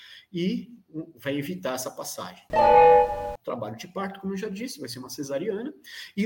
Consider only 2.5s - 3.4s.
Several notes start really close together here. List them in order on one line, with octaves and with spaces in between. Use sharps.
D#5 A5 D5 G#5 B4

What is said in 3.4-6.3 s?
Trabalho de parto, como eu já disse, vai ser uma cesariana, e